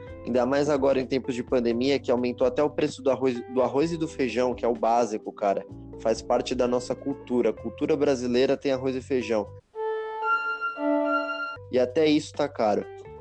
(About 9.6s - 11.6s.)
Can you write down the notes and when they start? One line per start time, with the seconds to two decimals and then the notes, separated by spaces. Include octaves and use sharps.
9.77 A4
10.24 F6
10.77 D4 E5
11.07 F6